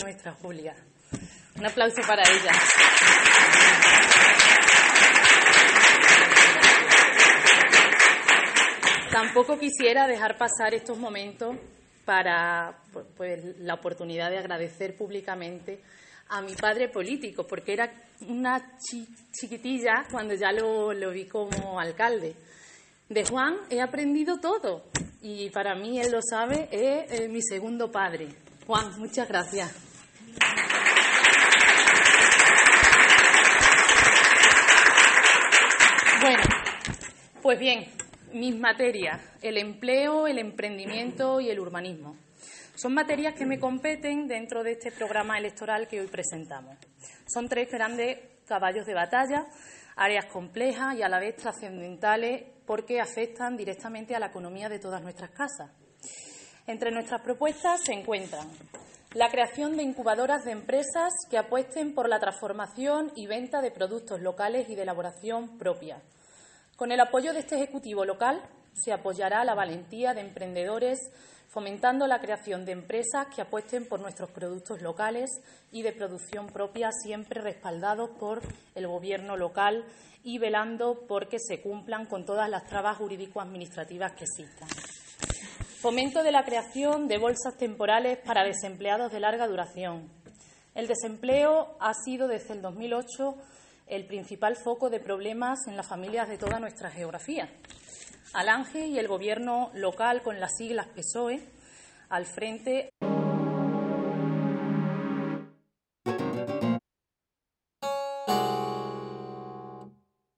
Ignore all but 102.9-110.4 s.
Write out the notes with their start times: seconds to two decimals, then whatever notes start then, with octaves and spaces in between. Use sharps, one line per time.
103.02 D#3 G3 G#3 C#4
106.06 F#4 G4 A4 B4 C#5
106.18 F#2 C3 D#3 G#3 C4
106.33 B2 G3
106.47 D3 C#4 G4
106.61 A#2 F3 A3
107.83 C#4
108.28 C2 G#3 F#4 D5